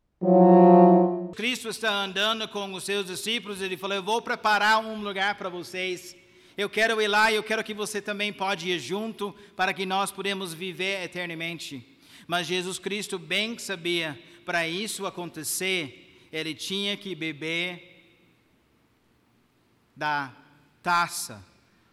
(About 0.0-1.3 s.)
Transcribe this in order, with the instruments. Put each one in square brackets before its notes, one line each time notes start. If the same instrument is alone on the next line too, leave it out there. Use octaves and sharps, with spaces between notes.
[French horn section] F3 F#3 E4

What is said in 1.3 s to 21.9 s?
Cristo está andando com os seus discípulos e ele falou: Eu vou preparar um lugar para vocês. Eu quero ir lá e eu quero que você também pode ir junto para que nós podemos viver eternamente. Mas Jesus Cristo bem sabia, para isso acontecer, ele tinha que beber da taça.